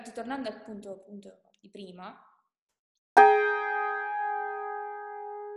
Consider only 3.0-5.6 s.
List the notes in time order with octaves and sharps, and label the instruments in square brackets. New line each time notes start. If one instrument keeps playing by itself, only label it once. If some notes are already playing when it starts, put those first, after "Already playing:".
[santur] G#4 G5 A#5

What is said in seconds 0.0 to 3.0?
tornando al punto, punto di prima,